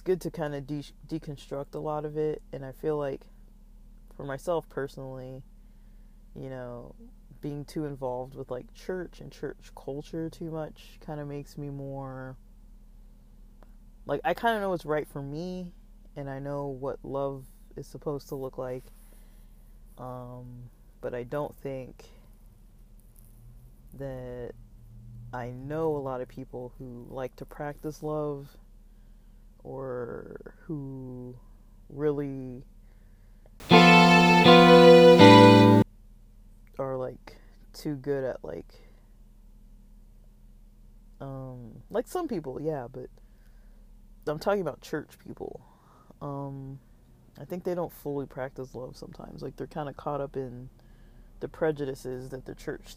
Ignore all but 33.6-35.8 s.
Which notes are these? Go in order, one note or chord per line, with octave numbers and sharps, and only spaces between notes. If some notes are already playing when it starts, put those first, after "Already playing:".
F3 B3 F4 A4
F3 B3 F4 B4
A2 G3 D4 B4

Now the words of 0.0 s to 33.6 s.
good to kind of de- deconstruct a lot of it. And I feel like, for myself personally, you know, being too involved with like church and church culture too much kind of makes me more like I kind of know what's right for me and I know what love is supposed to look like um but I don't think that I know a lot of people who like to practice love or who really